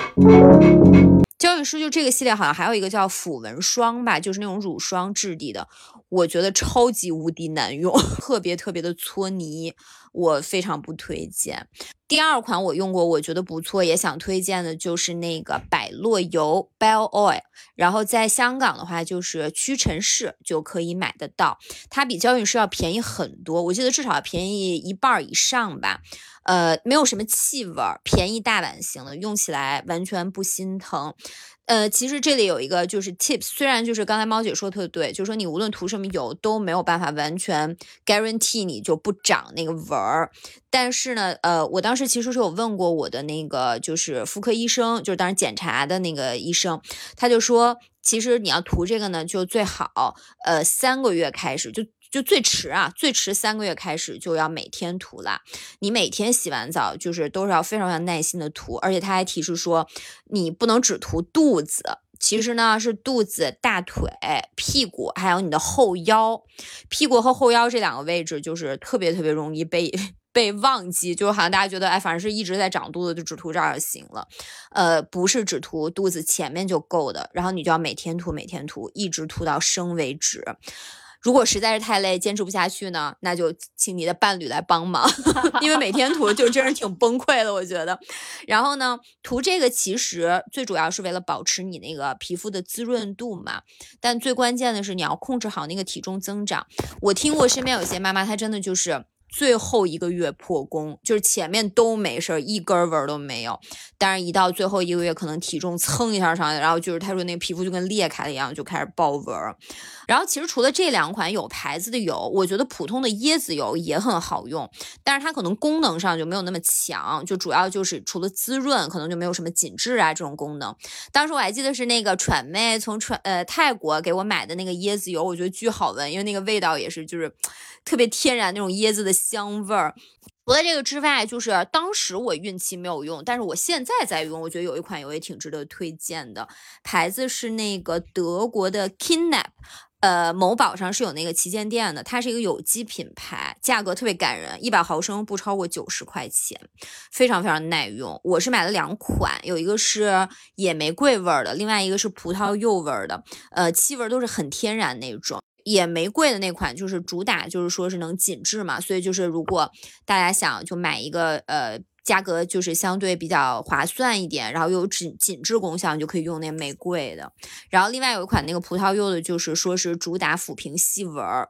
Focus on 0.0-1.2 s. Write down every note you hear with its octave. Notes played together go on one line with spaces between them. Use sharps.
F#1 F#2 C#3 F#3
A4
F#4
C#4
C#2 C#3 F3 D#4
F#1 F#2 C#3 F3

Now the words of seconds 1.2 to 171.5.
娇韵诗就这个系列好像还有一个叫抚纹霜吧，就是那种乳霜质地的，我觉得超级无敌难用， 特别特别的搓泥，我非常不推荐。第二款我用过，我觉得不错，也想推荐的就是那个百洛油 （Bell Oil）。然后在香港的话，就是屈臣氏就可以买得到。它比娇韵诗要便宜很多，我记得至少便宜一半以上吧。呃，没有什么气味，便宜大碗型的，用起来完全不心疼。呃，其实这里有一个就是 tips，虽然就是刚才猫姐说特对，就是说你无论涂什么油都没有办法完全 guarantee 你就不长那个纹儿，但是呢，呃，我当时其实是有问过我的那个就是妇科医生，就是当时检查的那个医生，他就说，其实你要涂这个呢，就最好呃三个月开始就。就最迟啊，最迟三个月开始就要每天涂啦。你每天洗完澡，就是都是要非常非常耐心的涂。而且他还提示说，你不能只涂肚子，其实呢是肚子、大腿、屁股，还有你的后腰。屁股和后腰这两个位置，就是特别特别容易被被忘记，就好像大家觉得，哎，反正是一直在长肚子，就只涂这儿就行了。呃，不是只涂肚子前面就够的，然后你就要每天涂，每天涂，一直涂到生为止。如果实在是太累，坚持不下去呢，那就请你的伴侣来帮忙，因为每天涂就真是挺崩溃的，我觉得。然后呢，涂这个其实最主要是为了保持你那个皮肤的滋润度嘛，但最关键的是你要控制好那个体重增长。我听过身边有些妈妈，她真的就是。最后一个月破功，就是前面都没事儿，一根纹都没有。但是，一到最后一个月，可能体重蹭一下上来，然后就是他说那个皮肤就跟裂开了一样，就开始爆纹。然后，其实除了这两款有牌子的油，我觉得普通的椰子油也很好用，但是它可能功能上就没有那么强，就主要就是除了滋润，可能就没有什么紧致啊这种功能。当时我还记得是那个喘妹从喘呃泰国给我买的那个椰子油，我觉得巨好闻，因为那个味道也是就是特别天然那种椰子的。香味儿。除了这个之外，就是当时我孕期没有用，但是我现在在用。我觉得有一款油也挺值得推荐的，牌子是那个德国的 Kinap 呃，某宝上是有那个旗舰店的。它是一个有机品牌，价格特别感人，一百毫升不超过九十块钱，非常非常耐用。我是买了两款，有一个是野玫瑰味儿的，另外一个是葡萄柚味儿的，呃，气味都是很天然那种。野玫瑰的那款就是主打，就是说是能紧致嘛，所以就是如果大家想就买一个，呃，价格就是相对比较划算一点，然后又有紧紧致功效，你就可以用那玫瑰的。然后另外有一款那个葡萄柚的，就是说是主打抚平细纹儿。